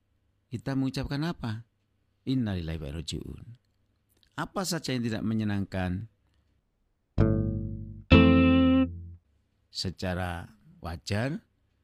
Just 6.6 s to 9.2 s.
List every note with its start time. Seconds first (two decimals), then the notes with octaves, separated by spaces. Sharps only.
7.18 G1 A2
8.12 F2 E3 A3 C4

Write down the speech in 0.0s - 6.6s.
Kita mengucapkan apa? Innalillahi wa rajiun. Apa saja yang tidak menyenangkan